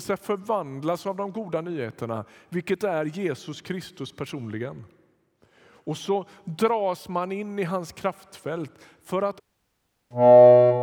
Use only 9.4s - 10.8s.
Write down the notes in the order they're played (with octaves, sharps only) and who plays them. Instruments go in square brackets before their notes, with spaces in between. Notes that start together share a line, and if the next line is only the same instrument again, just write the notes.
[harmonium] B2